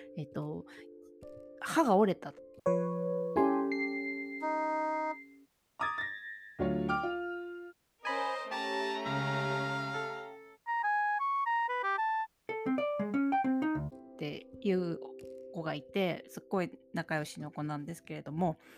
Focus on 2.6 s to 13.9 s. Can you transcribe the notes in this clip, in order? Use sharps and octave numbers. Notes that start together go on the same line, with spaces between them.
F3 B4 C#5
C#4 E4 G4 A4 G#5 C6
C7
D#4
A#5 D6 D#6 G#6 A6
A6 A#6
D2 F#3 F4 C#5 F5
G5 D6 F6
F4
C#4 A#4 C5 D#5 G#5 B5
A3 C#4 G4 A5 A#5
C#2 F5
A4
A#5
G#5
C#6
A#5
B4
G4
A5
A4
C4
D5
G#3
C#4
G5
C4
D#4
D2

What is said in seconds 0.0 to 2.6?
えっと、歯が折れたっ